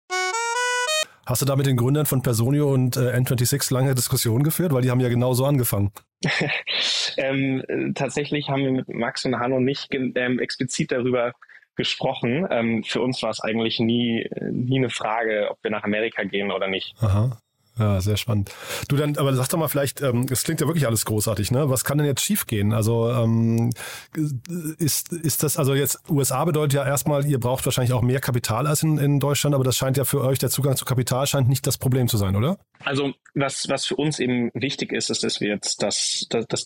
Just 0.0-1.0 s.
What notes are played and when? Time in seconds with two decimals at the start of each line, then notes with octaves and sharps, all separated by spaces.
0.11 F#4
0.32 A#4
0.54 B4
0.87 D#5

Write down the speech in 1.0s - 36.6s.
Hast du da mit den Gründern von Personio und äh, N26 lange Diskussionen geführt? Weil die haben ja genau so angefangen. ähm, tatsächlich haben wir mit Max und Hanno nicht ähm, explizit darüber gesprochen. Ähm, für uns war es eigentlich nie, nie eine Frage, ob wir nach Amerika gehen oder nicht. Aha. Ja, sehr spannend. Du dann, aber sag doch mal vielleicht, ähm, es klingt ja wirklich alles großartig, ne? Was kann denn jetzt schiefgehen? Also ähm, ist, ist das, also jetzt USA bedeutet ja erstmal, ihr braucht wahrscheinlich auch mehr Kapital als in, in Deutschland, aber das scheint ja für euch, der Zugang zu Kapital scheint nicht das Problem zu sein, oder? Also was, was für uns eben wichtig ist, ist, dass wir jetzt das, das, das